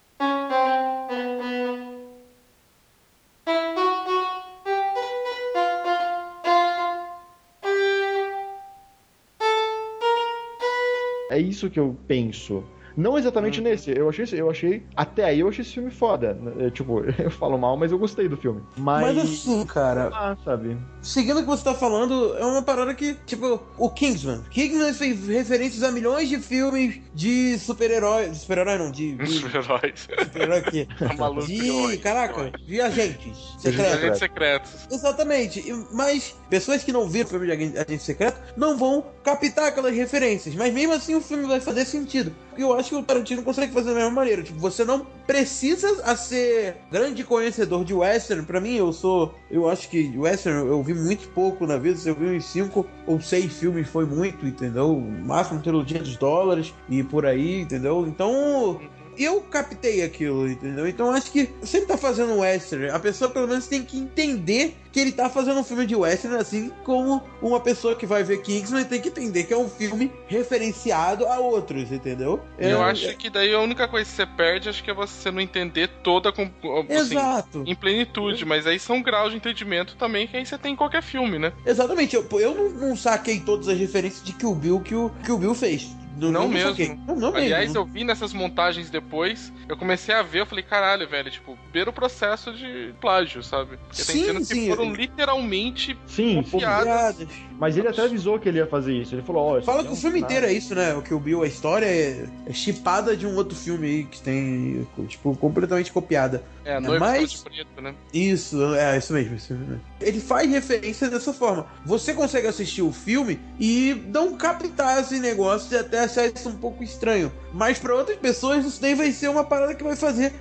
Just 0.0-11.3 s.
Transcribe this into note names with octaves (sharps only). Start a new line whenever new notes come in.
C#4
C4
B3
B3
E4
F#4
F#4
G4
B4
B4
F4
F4
F4
G4
A4
A#4
B4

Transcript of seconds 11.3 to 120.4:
É isso que eu penso. Não exatamente Uhum. nesse. Eu achei, eu achei. Até aí eu achei esse filme foda. É, tipo, eu falo mal, mas eu gostei do filme. Mas. Mas assim, cara, Ah, sabe? seguindo o que você tá falando, é uma parada que, tipo, o Kingsman. Kingsman fez referências a milhões de filmes de super-heróis. Super-herói não, de. de Super-heróis. super-herói aqui. Tá maluco, De. Caraca, de agentes Agentes secretos. Agentes secretos. Exatamente. Mas pessoas que não viram o filme de Agente Secreto não vão captar aquelas referências. Mas mesmo assim o filme vai fazer sentido. Porque eu acho que o Tarantino consegue fazer da mesma maneira. Tipo, você não precisa a ser grande conhecedor de western. Pra mim, eu sou. Eu acho que western eu vi muito pouco na vida. Se eu vi uns 5 ou 6 filmes foi muito, entendeu? O máximo trilogia dos dólares e por aí, entendeu? Então eu captei aquilo, entendeu? Então acho que sempre tá fazendo um western, a pessoa pelo menos tem que entender que ele tá fazendo um filme de western, assim como uma pessoa que vai ver Kingsman tem que entender que é um filme referenciado a outros, entendeu? Eu É- acho que daí a única coisa que você perde acho que é você não entender toda assim, Exato. em plenitude, mas aí são graus de entendimento também que aí você tem em qualquer filme, né? Exatamente, eu, eu não, não saquei todas as referências de Kill Bill que o, que o Bill fez. Não mesmo. saquei. Não, não Aliás, mesmo. eu vi nessas montagens depois, eu comecei a ver, eu falei, caralho, velho, tipo, ver o processo de plágio, sabe? Porque tem Sim, cenas sim. que foram literalmente Sim, sim. Copiado. Piadas. Mas ele até avisou que ele ia fazer isso. Ele falou, ó. isso Fala que é o um filme nada. inteiro é isso, né? O que o Bill, a história é, é chipada de um outro filme aí que tem, tipo, completamente copiada. É, noivo mas- de preto, né? Isso, é, isso mesmo, isso mesmo. Ele faz referência dessa forma. Você consegue assistir o filme e não captar esse negócio e até achar isso um pouco estranho. Mas pra outras pessoas, isso daí vai ser uma parada que vai fazer.